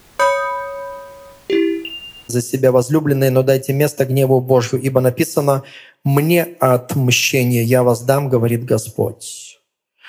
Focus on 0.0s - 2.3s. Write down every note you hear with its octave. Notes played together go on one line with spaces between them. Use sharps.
C#5 B5 D#6 G6 C#7
E4 G4
F7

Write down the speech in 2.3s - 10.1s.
за себя, возлюбленные, но дайте место гневу Божью, ибо написано, «Мне отмщение я вас дам, говорит Господь».